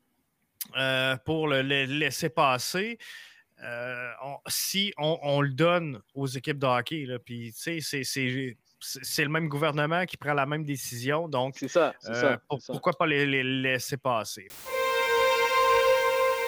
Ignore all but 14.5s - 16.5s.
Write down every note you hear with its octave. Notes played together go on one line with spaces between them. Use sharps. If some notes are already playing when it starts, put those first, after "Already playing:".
A#4 C5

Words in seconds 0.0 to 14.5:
euh, pour le, le laisser passer. Euh, on- si on, on le donne aux équipes de hockey, puis, c'est- c'est le même gouvernement qui prend la même décision. Donc, C'est ça, euh, ça, pour- c'est ça. pourquoi pas les, les laisser passer?